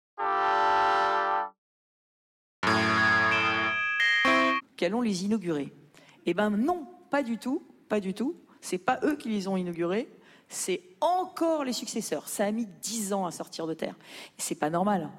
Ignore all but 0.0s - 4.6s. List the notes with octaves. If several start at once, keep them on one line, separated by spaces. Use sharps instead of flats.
G3 D4 F4 G4 A4
F#2 A2
D#6 G#6
D7 E7 G7
A#6 C7 G7
C4 E4 C#6 A#6 D7